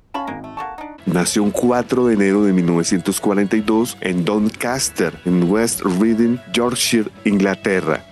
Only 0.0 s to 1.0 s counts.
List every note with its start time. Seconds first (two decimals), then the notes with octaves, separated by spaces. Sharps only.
0.14 C#4 F5 G#5 A5 B5 C#6
0.27 G#1 G#3 A#3
0.44 A3
0.57 A#3 A4 F#5 A5 C#6
0.78 D4 D#4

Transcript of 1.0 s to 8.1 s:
Nació un 4 de enero de 1942 en Doncaster, en West Reading, Yorkshire, Inglaterra.